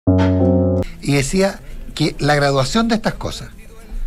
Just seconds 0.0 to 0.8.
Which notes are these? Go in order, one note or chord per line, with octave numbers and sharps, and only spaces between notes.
F#2
F#3 C4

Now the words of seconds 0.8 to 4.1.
Y decía que la graduación de estas cosas,